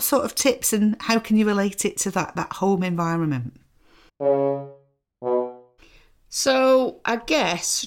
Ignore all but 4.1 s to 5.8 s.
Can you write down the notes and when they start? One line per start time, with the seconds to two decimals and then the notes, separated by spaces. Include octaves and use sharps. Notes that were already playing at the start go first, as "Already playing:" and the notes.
4.21 C#3
5.23 B2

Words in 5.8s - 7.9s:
So, I guess